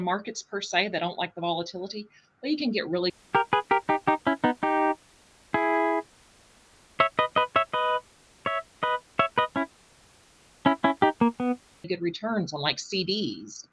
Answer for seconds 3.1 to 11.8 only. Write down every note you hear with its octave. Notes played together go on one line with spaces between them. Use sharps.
G4 A#4
G#4 B4
G4 A#4
D#4 G4
D#4 G4
C#4 E4
B3 D#4
D#4 G4
E4 G#4
C#5 E5
B4 D#5
B4 D#5
C#5 E5
B4 D#5
C#5 E5
B4 D#5
C#5 E5
B4 D#5
C#4 E4
C#4 E4
C#4 E4
D#4 G4
A#3
B3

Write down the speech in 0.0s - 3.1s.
markets per se. They don't like the volatility well, you can get really